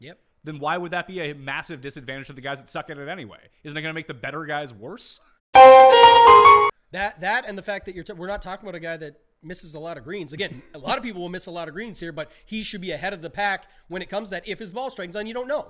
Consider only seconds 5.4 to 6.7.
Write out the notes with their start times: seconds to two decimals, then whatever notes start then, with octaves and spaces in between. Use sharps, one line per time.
5.55 C5 G5
5.91 A#4
6.03 A#5
6.27 G#4 C6
6.45 C#6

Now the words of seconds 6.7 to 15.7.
That that and the fact that you're t- we're not talking about a guy that misses a lot of greens. Again, a lot of people will miss a lot of greens here, but he should be ahead of the pack when it comes that. If his ball strikes on, you don't know.